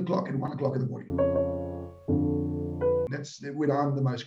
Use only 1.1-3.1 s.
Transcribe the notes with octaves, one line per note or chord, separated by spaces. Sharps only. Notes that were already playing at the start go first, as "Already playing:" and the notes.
Already playing: F2 C#3
C#5
C#5
F2 D3
B4